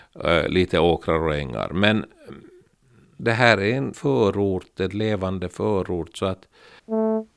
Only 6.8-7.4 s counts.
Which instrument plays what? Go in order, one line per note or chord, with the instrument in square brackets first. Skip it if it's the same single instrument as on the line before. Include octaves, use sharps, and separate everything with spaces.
[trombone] A3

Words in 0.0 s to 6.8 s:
eh, lite åkrar och ängar. Men det här är en förort, en levande förort, så att